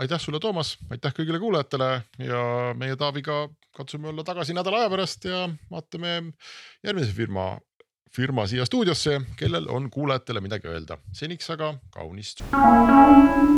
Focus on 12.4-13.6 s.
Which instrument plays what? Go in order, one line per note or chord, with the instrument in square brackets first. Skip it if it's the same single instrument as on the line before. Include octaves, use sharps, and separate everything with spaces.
[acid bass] C#4
[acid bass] A#3 [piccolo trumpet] E4
[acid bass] C#4
D4
C#4
D4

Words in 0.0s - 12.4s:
aitäh sulle, Toomas, aitäh kõigile kuulajatele. Ja meie Taaviga katsume olla tagasi nädala aja pärast ja vaatame järgmise firma, firma siia stuudiosse, kellel on kuulajatele midagi öelda. seniks aga kaunist